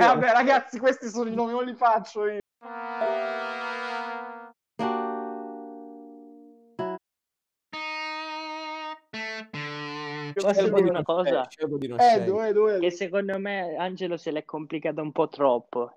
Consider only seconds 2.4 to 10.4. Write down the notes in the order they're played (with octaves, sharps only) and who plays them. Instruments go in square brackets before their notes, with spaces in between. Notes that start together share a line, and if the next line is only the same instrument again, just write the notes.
[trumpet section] A#3 B3
[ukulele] G4 A#4 E5
[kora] A#3 D4 F#4 G4
F#3 E4
[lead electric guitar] D#4
A3
D3